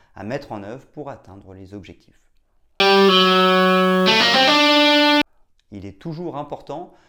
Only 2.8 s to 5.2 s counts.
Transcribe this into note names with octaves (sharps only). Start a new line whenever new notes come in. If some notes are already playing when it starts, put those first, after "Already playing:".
Already playing: G3
F#3
A3
A#3
C4
D4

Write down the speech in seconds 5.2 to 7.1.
Il est toujours important